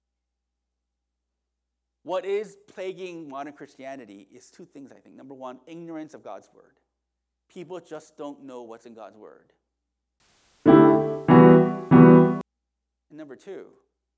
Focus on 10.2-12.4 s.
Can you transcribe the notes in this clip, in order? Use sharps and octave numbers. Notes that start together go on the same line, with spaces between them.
D3 A3 E4 G4
E3 G3 B3 F#4
E3 G3 B3 F#4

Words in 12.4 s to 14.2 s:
And number two,